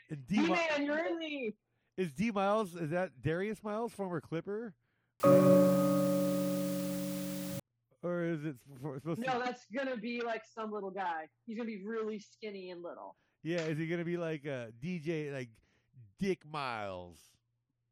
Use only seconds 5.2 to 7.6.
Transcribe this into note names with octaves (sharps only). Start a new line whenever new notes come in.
C#3 F#3 D4 C#5 D#6